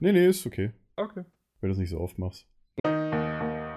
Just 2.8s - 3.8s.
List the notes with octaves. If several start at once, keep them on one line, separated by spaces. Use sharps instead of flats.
D#3 D#4
D#2
D#2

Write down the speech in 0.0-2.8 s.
Nee, nee, ist okay. Okay. Wenn du es nicht so oft machst.